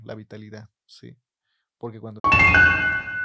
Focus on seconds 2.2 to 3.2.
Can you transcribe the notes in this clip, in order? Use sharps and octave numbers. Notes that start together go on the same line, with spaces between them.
C#6
E7
C7
D#7
F#6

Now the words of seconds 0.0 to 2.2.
la vitalidad, ¿sí? Porque cuando